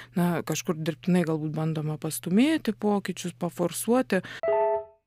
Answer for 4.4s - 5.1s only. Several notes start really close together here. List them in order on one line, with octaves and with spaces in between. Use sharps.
E5 G#4 A5